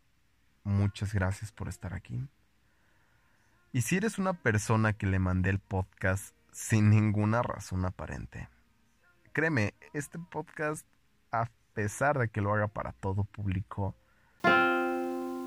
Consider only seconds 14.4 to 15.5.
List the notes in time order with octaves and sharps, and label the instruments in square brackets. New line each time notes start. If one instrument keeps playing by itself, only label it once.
[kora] C4 F4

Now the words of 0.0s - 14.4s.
Muchas gracias por estar aquí. Y si eres una persona que le mandé el podcast sin ninguna razón aparente, créeme, este podcast, a pesar de que lo haga para todo público,